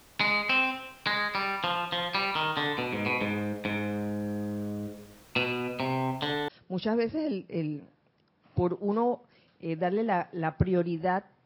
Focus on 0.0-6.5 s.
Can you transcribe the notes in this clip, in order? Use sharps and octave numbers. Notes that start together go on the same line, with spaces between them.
G#3
C4
G#3
G3
F3
F3
G3
D#3
D3
B2
G#2
B2
G#2
G#2
B2
C3
D3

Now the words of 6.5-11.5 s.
muchas veces el, el por uno eh, darle la, la, prioridad